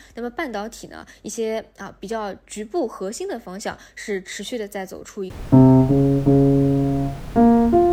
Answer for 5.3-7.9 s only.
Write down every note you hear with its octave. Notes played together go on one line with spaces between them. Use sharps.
C3
C#3
C#3
A#3
F4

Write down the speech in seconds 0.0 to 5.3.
那么半导体呢，一些啊比较局部核心的方向是持续的在走出一。